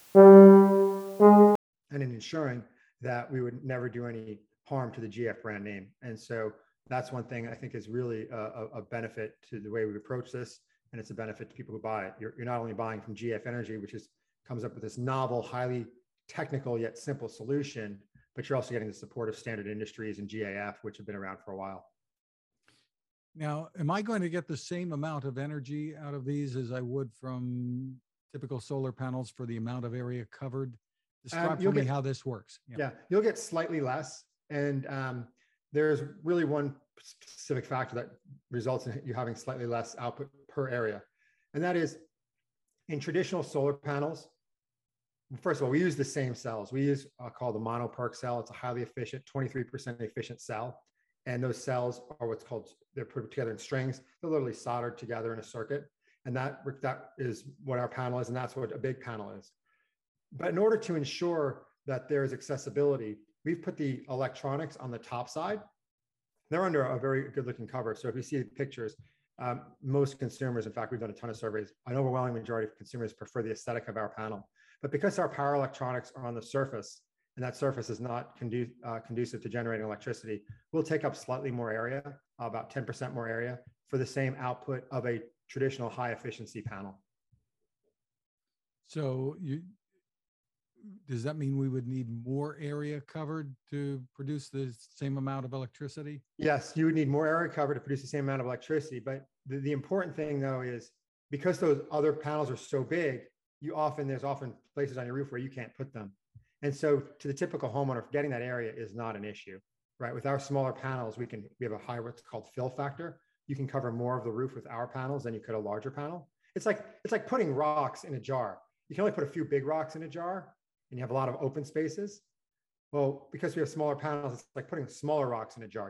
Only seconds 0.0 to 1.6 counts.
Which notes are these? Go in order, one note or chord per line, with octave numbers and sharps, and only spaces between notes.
G3
G#3